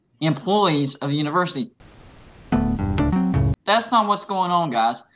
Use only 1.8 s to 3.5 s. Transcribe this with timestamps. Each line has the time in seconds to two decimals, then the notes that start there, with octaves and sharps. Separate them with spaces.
2.52 D1 D2 A3 B3
2.79 E1 G2
2.97 D1 C#2 A2 D4
3.12 F#3 C4
3.34 C#2 F#2 A2 C#3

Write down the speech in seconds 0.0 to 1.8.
employees of the university.